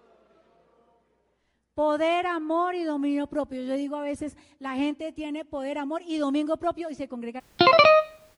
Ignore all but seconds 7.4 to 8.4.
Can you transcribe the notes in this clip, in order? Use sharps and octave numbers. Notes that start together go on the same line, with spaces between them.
F4
C5
E5
D5
D#5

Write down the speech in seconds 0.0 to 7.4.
poder, amor y dominio propio. Yo digo a veces, la gente tiene poder, amor y dominio propio y se congrega